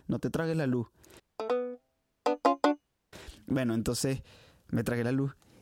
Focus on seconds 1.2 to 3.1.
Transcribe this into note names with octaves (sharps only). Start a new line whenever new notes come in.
A3
B3
B3 D4
C#4 F4
D4 F#4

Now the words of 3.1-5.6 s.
Bueno, entonces me tragué la luz